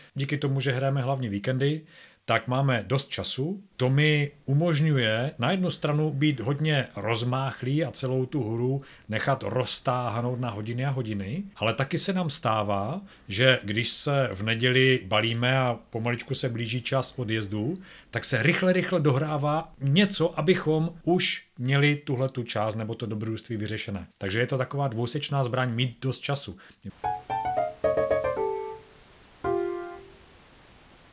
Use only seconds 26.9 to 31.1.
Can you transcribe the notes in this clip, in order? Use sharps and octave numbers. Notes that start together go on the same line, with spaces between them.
F#5 G#5
G5 A5
F#5
D#5 F5
C#5 D#5
C#5 D#5
C#5 D#5
C5 D5
G4 A4
F4 G4